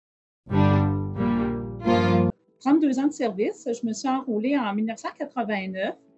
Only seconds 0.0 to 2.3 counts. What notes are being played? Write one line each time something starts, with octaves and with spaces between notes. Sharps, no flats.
G1 G2 D3 G3 D4
A#1 A#2 G3 A#3
G2 F3 A#3 F4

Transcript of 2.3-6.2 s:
32 ans de service. Je me suis enrôlée en 1989